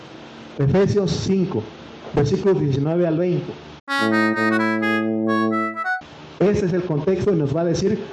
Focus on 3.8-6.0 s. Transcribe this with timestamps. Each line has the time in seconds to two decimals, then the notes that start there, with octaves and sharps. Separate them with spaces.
3.89 C#4
4.00 A2
4.12 D#4
4.35 A2 D#4
4.51 F#4
4.59 E4
4.82 G#4
5.28 C#5
5.52 E5
5.75 E5
5.85 F#5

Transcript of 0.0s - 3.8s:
Efesios 5, versículos 19 al 20.